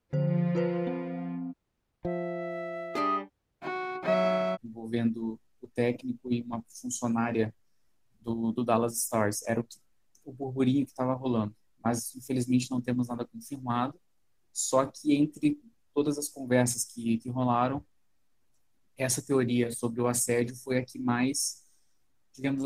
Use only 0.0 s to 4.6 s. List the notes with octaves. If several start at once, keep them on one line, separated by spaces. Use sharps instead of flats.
D3 F3 C5
F4 B4 C5
C4
F3 E5
G3 D4 G#4 D#6
F#4
F#3 E5